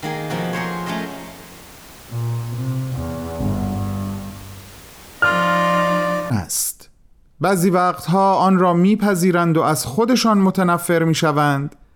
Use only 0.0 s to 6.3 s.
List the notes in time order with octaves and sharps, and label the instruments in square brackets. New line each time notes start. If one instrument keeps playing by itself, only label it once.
[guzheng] D#3 A#3 G#4
B2 F3 A#3 F#4
G#4 A#4 C5 C#5
A3 C#4 A#4 C5 D#5
[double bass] A#2
C3
E2
G1
G2
[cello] F3 D#4 [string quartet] F4 [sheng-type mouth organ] D5 [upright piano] F6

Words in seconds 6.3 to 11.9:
است. بعضی وقتها آن را میپذیرند و از خودشان متنفر می‌شوند